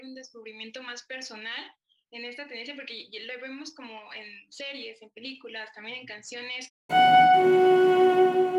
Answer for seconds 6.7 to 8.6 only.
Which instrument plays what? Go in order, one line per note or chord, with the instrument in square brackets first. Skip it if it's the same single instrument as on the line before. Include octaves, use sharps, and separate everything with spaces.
[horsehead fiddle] F#5
F#4